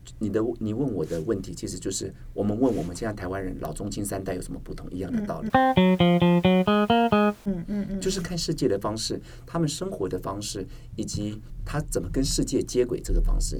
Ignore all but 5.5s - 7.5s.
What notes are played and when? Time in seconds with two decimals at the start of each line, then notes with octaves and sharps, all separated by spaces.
5.55 C4
5.77 F#3
6.00 F3
6.22 F3
6.45 F#3
6.67 G#3
6.90 A#3
7.12 G#3